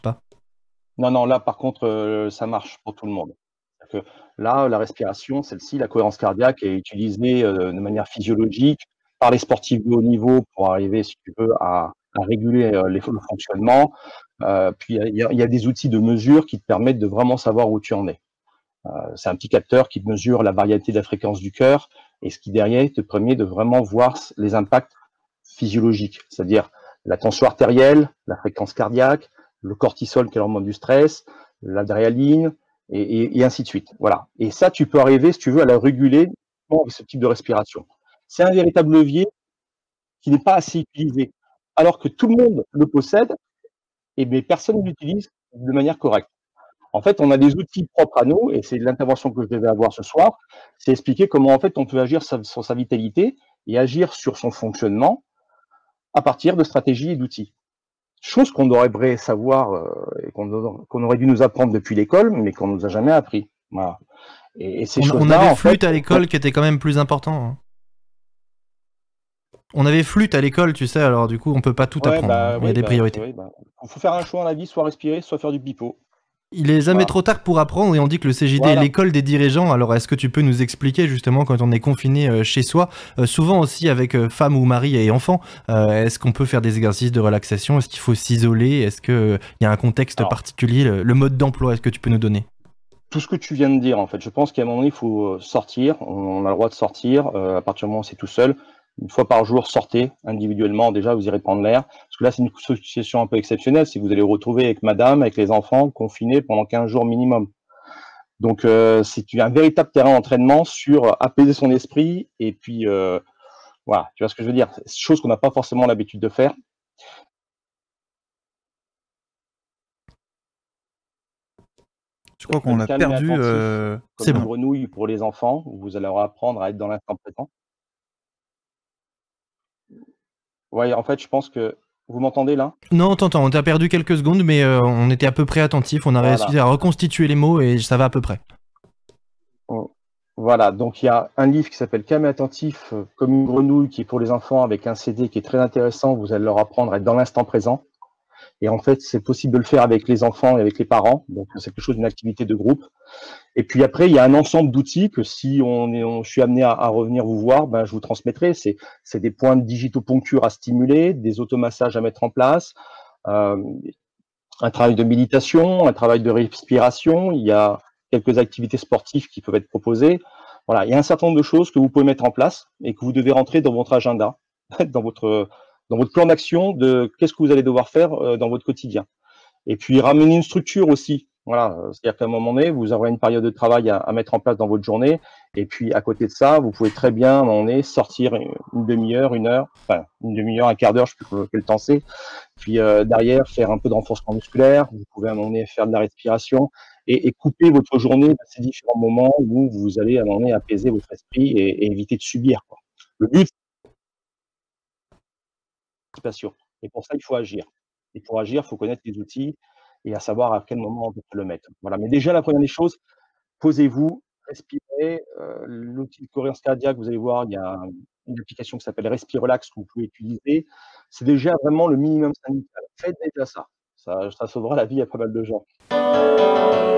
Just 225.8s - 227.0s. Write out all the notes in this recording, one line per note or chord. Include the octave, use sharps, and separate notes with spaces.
B3 D4
A3 C#4
G3 B3
F#3 A3
F#3 A3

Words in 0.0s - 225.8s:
pas? Non, non, là par contre, euh, ça marche pour tout le monde. Là, la respiration, celle-ci, la cohérence cardiaque est utilisée euh, de manière physiologique par les sportifs de haut niveau pour arriver, si tu veux, à, réguler le fonctionnement. puis il y, a des outils de mesure qui te permettent de vraiment savoir où tu en es. Euh, c'est un petit capteur qui mesure la variété de la fréquence du cœur et ce qui derrière te permet de vraiment voir les impacts physiologiques, c'est-à-dire la tension artérielle, la fréquence cardiaque, le cortisol qui est l'hormone du stress, l'adrénaline, et, et, ainsi de suite. Voilà. Et ça, tu peux arriver, si tu veux, à la réguler avec ce type de respiration. C'est un véritable levier qui n'est pas assez utilisé. Alors que tout le monde le possède, et mais personne ne l'utilise de manière correcte. En fait, on a des outils propres à nous, et c'est l'intervention que je devais avoir ce soir, c'est expliquer comment en fait on peut agir sur sa vitalité et agir sur son fonctionnement à partir de stratégies et d'outils. Chose qu'on devrait savoir euh, et qu'on aurait dû nous apprendre depuis l'école, mais qu'on nous a jamais appris. Voilà. Et, on, on, avait flûte à l'école qui était quand même plus important. Hein. On avait flûte à l'école, tu sais, alors du coup on peut pas tout apprendre. Bah hein. Il y a des bah, priorités. Il bah, faut faire un choix dans la vie, soit respirer, soit faire du pipeau. Il est jamais trop tard pour apprendre et on dit que le CJD est l'école des dirigeants. Alors est-ce que tu peux nous expliquer justement quand on est confiné euh, chez soi, euh, souvent aussi avec euh, femme ou mari et enfants, est-ce qu'on peut faire des exercices de relaxation? Est-ce qu'il faut s'isoler? Est-ce qu'il y a un contexte particulier le, mode d'emploi, est-ce que tu peux nous donner? Tout ce que tu viens de dire, en fait, je pense qu'à un moment donné, il faut sortir. On a le droit de sortir. à partir du moment où c'est tout seul, une fois par jour, sortez individuellement. Déjà, vous irez prendre l'air. Parce que là, c'est une situation un peu exceptionnelle. Si vous allez vous retrouver avec madame, avec les enfants, confinés pendant 15 jours minimum. Donc, euh, c'est un véritable terrain d'entraînement sur apaiser son esprit. Et puis, euh, voilà, tu vois ce que je veux dire? Chose qu'on n'a pas forcément l'habitude de faire. Je crois qu'on a perdu. Euh... C'est bon. grenouille pour les enfants. Vous allez leur apprendre à être dans l'instant présent. Ouais, en fait, je pense que vous m'entendez là? Non, t'entends. On t'a perdu quelques secondes, mais euh, on était à peu près attentif. On a réussi à reconstituer les mots et ça va à peu près. Oh, voilà, donc il y a un livre qui s'appelle Cam attentif euh, comme une grenouille qui est pour les enfants avec un CD qui est très intéressant. Vous allez leur apprendre à être dans l'instant présent. Et en fait, c'est possible de le faire avec les enfants et avec les parents. Donc, c'est quelque chose d'une activité de groupe. Et puis après, il y a un ensemble d'outils que si on est, on, je suis amené à, à, revenir vous voir, ben, je vous transmettrai. C'est, c'est des points de digitoponcture à stimuler, des automassages à mettre en place, euh, un travail de méditation, un travail de respiration. Il y a quelques activités sportives qui peuvent être proposées. Voilà, il y a un certain nombre de choses que vous pouvez mettre en place et que vous devez rentrer dans votre agenda, dans votre dans votre plan d'action de qu'est-ce que vous allez devoir faire euh, dans votre quotidien. Et puis ramener une structure aussi. Voilà, c'est-à-dire qu'à un moment donné, vous aurez une période de travail à, mettre en place dans votre journée. Et puis à côté de ça, vous pouvez très bien, à un moment donné, sortir une demi-heure, une heure, enfin une demi-heure, un quart d'heure, je sais plus quel temps c'est. Puis euh, derrière, faire un peu de renforcement musculaire. Vous pouvez à un moment donné faire de la respiration et, et couper votre journée à ces différents moments où vous allez à un moment donné apaiser votre esprit et, et éviter de subir. Quoi. Le but, et pour ça, il faut agir. Et pour agir, il faut connaître les outils et à savoir à quel moment on peut le mettre. Voilà. Mais déjà, la première des choses, posez-vous, respirez. Euh, l'outil de cohérence cardiaque, vous allez voir, il y a une application qui s'appelle Respirelax que vous pouvez utiliser. C'est déjà vraiment le minimum syndical. Faites déjà ça. ça. Ça sauvera la vie à pas mal de gens,